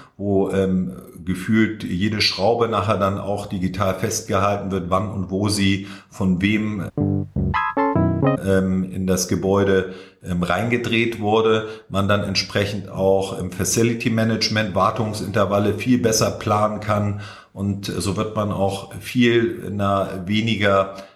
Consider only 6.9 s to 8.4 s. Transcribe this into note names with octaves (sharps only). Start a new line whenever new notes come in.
G2 D3
C#2 F#2
A5 B5 C6 D#6 E6 G#6
C#4 A4 A5 C6
F#2 B2 D#3 E4
C#3 C4 D#5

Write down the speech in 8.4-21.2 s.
ähm, in das Gebäude ähm, reingedreht wurde. Man dann entsprechend auch im Facility Management Wartungsintervalle viel besser planen kann und so wird man auch viel na, weniger